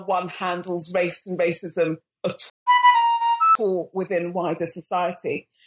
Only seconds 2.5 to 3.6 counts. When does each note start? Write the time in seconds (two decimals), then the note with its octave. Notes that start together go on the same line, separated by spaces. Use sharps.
2.67 B5
2.82 B5
2.94 A#5
3.20 A#5
3.40 E6